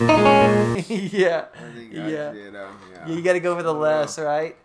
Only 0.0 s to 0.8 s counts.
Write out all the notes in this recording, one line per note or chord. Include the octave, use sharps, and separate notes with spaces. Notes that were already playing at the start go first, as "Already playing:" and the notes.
Already playing: A#2
D#4
G#3
C#4
A#2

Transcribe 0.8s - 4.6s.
yeah. I think Yeah. I, you know, yeah. You got to go for the Uh, less, right?